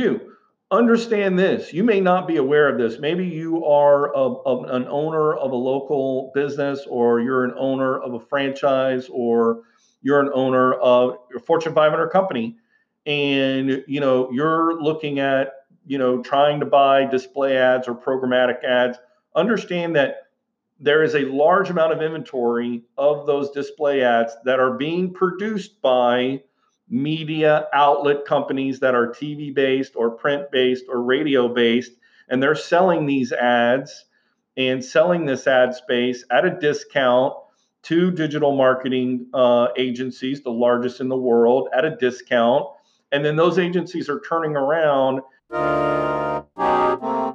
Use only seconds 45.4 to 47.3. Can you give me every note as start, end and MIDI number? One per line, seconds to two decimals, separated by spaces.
45.52 46.37 38
45.52 46.37 63
45.52 46.37 65
45.52 46.37 70
46.59 46.93 47
46.59 46.93 54
46.59 46.93 61
46.59 46.93 63
46.59 46.93 67
46.59 46.93 68
47.01 47.28 48
47.01 47.28 57
47.01 47.28 58
47.01 47.28 60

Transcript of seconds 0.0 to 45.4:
do? Understand this. You may not be aware of this. Maybe you are a, a, an owner of a local business, or you're an owner of a franchise, or you're an owner of a Fortune 500 company, and you know you're looking at you know trying to buy display ads or programmatic ads. Understand that there is a large amount of inventory of those display ads that are being produced by media outlet companies that are TV based or print based or radio based, and they're selling these ads and selling this ad space at a discount to digital marketing uh, agencies, the largest in the world, at a discount. And then those agencies are turning around